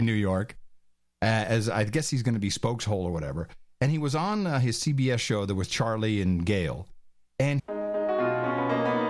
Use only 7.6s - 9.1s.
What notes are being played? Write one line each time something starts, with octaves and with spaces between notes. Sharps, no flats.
G#3 D#4
G#3 D#4
F#4
B2 F4
B2 C#4
B3
A#3 D#5
B3
D#4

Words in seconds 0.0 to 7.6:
New York. Uh, as I guess he's going to be spokeshole or whatever. And he was on uh, his CBS show that was Charlie and Gayle, and